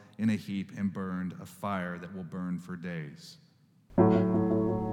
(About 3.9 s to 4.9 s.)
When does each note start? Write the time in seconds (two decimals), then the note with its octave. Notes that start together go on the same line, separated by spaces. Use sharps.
3.98 A2 F#3
4.15 A2
4.34 A2
4.50 A2
4.69 A2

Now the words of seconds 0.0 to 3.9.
in a heap and burned, a fire that will burn for days.